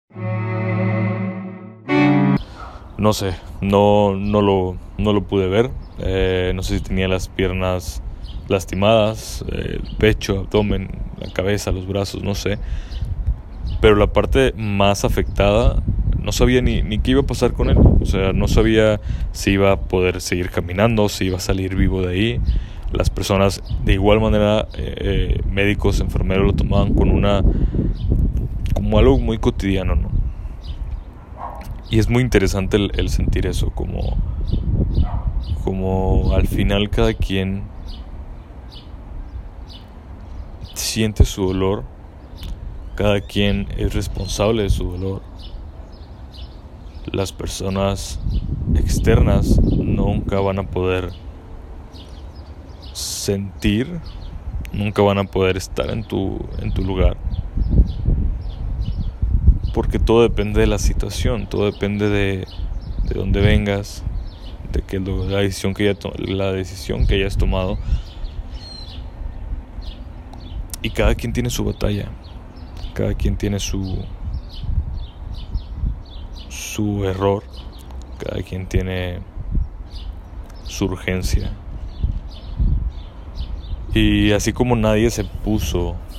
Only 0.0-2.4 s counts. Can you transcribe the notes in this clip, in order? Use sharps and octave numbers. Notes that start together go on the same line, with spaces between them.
A2 F#3
C#3 G3 D4 F#4